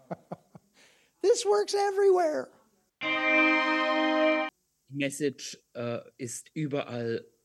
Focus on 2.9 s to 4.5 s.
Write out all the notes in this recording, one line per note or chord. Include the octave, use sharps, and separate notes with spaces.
C4 D#4 D#5 C6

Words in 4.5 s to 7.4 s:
Die Message äh, ist überall